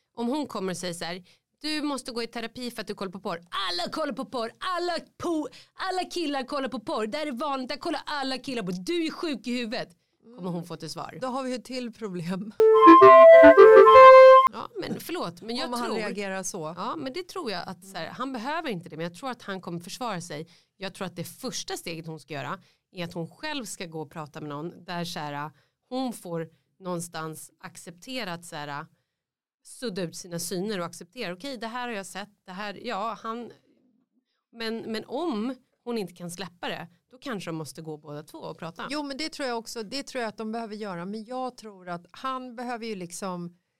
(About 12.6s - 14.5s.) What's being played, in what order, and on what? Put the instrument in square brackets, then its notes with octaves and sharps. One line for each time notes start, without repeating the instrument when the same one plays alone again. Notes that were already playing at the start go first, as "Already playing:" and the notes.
Already playing: [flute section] A4
C6
[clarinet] E4
[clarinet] G4 [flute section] E5
[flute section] C5
[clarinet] D4
[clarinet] G4 [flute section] A4
[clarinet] G4
[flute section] C6
[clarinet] C5
[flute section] C6